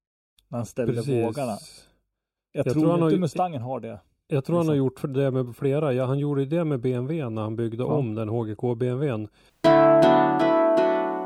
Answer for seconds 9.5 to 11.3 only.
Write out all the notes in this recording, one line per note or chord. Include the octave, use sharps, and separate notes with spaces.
D3 A3 E4
F#3 B3 D4
A3 E4 B4
F#3 D4 F#4 B4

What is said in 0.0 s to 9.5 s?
Han ställde vågarna. Jag, Jag tror, tror han har inte ju- Mustangen har det. Jag tror han har Liksom. gjort det med flera. Ja, han gjorde ju det med BMW när han byggde Ja. om den HGK BMWn.